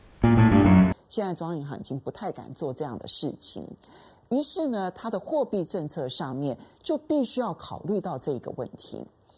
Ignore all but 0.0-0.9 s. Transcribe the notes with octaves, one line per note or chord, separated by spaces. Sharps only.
A#2
A2
G2
F#2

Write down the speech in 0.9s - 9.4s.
现在中央银行已经不太敢做这样的事情。于是呢，它的货币政策上面就必须要考虑到这个问题。